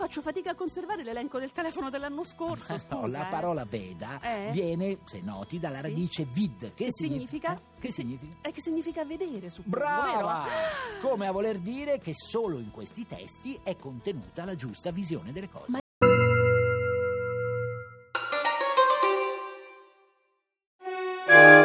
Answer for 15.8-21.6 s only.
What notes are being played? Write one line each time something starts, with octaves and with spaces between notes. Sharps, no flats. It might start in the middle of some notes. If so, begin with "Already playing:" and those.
F#2 A#2 B4 E6 F6 C7
F6
D4
A#5
C#5
C5
D5
G4
F#4
D#3 F4 G#4 D5 F5 G#6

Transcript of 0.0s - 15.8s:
faccio fatica a conservare l'elenco del telefono dell'anno scorso, scusa. No, la eh. parola Veda Eh? viene, se noti, dalla Sì. radice vid. Che, Che significa? eh? Che significa? È che significa vedere, suppongo, Brava! vero? Come a voler dire che solo in questi testi è contenuta la giusta visione delle cose. Ma